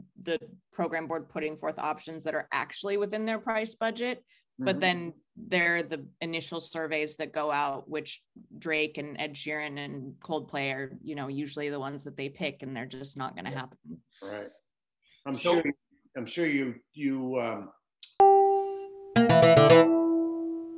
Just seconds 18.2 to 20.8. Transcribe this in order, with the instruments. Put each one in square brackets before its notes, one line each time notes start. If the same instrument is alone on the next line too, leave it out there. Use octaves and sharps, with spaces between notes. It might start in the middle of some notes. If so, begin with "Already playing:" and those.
Already playing: [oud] G4
A#3
E3
E3
D3
E3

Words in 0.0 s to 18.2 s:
the program board putting forth options that are actually within their price budget but Mhm. then they're the initial surveys that go out which drake and ed sheeran and coldplay are you know usually the ones that they pick and they're just not going to Yeah. happen Right. I'm So- sure. I'm sure you you um,